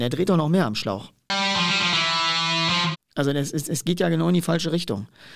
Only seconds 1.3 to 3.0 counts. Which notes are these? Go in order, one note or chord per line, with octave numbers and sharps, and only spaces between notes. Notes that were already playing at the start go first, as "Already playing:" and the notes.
Already playing: G3
F3
G3
F3
E3
F3